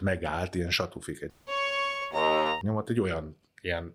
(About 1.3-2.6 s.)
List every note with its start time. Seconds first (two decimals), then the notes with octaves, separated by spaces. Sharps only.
1.48 C#5 C#6
2.13 D#2 A#5